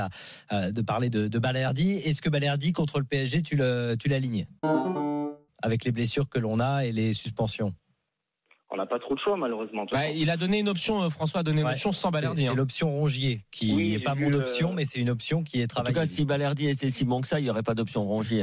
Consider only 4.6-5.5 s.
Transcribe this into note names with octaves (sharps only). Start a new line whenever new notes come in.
D#3
C3
F#3
D3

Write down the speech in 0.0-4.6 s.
à, à- de parler de, de Balerdi. Est-ce que Balerdi, contre le PSG, tu le, tu l'alignes?